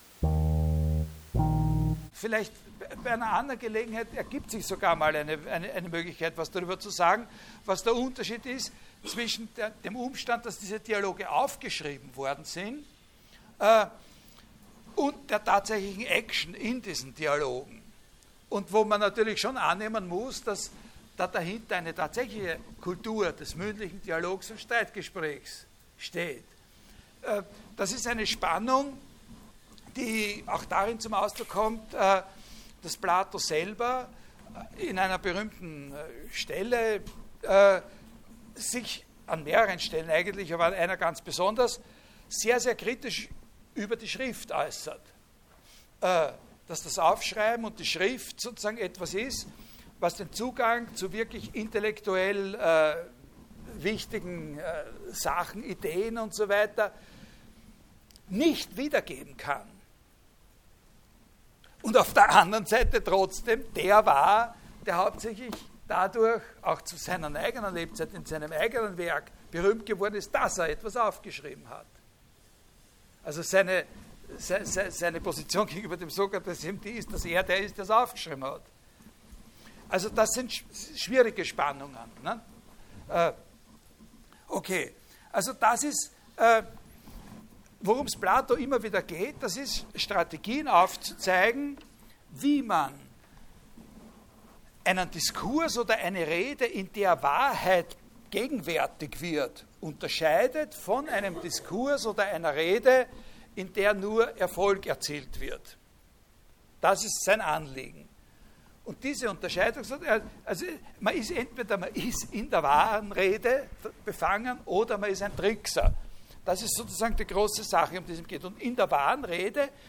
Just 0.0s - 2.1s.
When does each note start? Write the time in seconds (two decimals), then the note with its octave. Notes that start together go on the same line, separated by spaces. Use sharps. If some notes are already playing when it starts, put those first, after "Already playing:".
0.23 D#2
1.34 A#1 D#3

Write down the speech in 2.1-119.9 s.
Vielleicht bei einer anderen Gelegenheit ergibt sich sogar mal eine, eine, eine Möglichkeit, was darüber zu sagen, was der Unterschied ist zwischen der, dem Umstand, dass diese Dialoge aufgeschrieben worden sind äh, und der tatsächlichen Action in diesen Dialogen. Und wo man natürlich schon annehmen muss, dass da dahinter eine tatsächliche Kultur des mündlichen Dialogs und Streitgesprächs steht. Äh, das ist eine Spannung, die auch darin zum Ausdruck kommt, äh, dass Plato selber in einer berühmten äh, Stelle sich an mehreren Stellen eigentlich, aber an einer ganz besonders, sehr, sehr kritisch über die Schrift äußert. Dass das Aufschreiben und die Schrift sozusagen etwas ist, was den Zugang zu wirklich intellektuell äh, wichtigen äh, Sachen, Ideen und so weiter nicht wiedergeben kann. Und auf der anderen Seite trotzdem der war, der hauptsächlich dadurch auch zu seiner eigenen Lebzeit in seinem eigenen Werk berühmt geworden ist, dass er etwas aufgeschrieben hat. Also seine, seine, Position gegenüber dem Sokrates die ist, dass er der ist, der es aufgeschrieben hat. Also das sind schwierige Spannungen. Ne? Äh, okay, also das ist, äh, worum es Plato immer wieder geht, das ist Strategien aufzuzeigen, wie man einen Diskurs oder eine Rede, in der Wahrheit gegenwärtig wird, unterscheidet von einem Diskurs oder einer Rede, in der nur Erfolg erzielt wird. Das ist sein Anliegen. Und diese Unterscheidung, also man ist entweder man ist in der wahren Rede befangen oder man ist ein Trickser. Das ist sozusagen die große Sache, um die es geht. Und in der wahren Rede